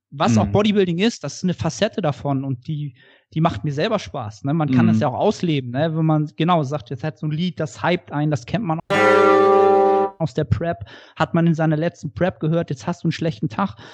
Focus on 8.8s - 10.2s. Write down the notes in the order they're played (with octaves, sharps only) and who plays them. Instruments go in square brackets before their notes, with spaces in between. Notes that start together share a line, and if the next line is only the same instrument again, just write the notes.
[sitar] G#2 G3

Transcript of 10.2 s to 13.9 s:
aus der Prep, hat man in seiner letzten Prep gehört, jetzt hast du einen schlechten Tag,